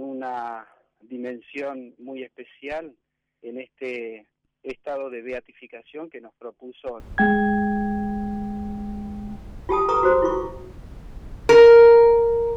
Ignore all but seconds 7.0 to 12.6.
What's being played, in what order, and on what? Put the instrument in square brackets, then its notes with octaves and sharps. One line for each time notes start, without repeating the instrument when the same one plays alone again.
[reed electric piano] G#3 G5 G#6
[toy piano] F4 G4 A5 D#6
A4 B4 A#5 C#6 D#6
F#4 C5 D6
E4 F4 C#6
[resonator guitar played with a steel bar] A#4